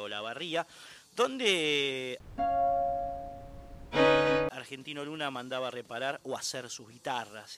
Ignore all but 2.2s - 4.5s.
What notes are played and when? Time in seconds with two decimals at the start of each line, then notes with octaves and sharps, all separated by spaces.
2.38 C#4 F5
3.93 D3 C#4 D#4 B4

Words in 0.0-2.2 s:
Olavarría, donde